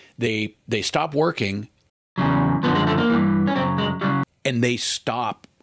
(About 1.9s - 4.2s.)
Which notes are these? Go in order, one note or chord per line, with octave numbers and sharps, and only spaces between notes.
E2 C#3 F#3
F#2 D3 F3 B3
G#3
A3
A#3
G2 E3
C#4
F#2 C#3 F#3 C4
G#3
C#3 F#3 G3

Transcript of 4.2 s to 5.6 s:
and they stop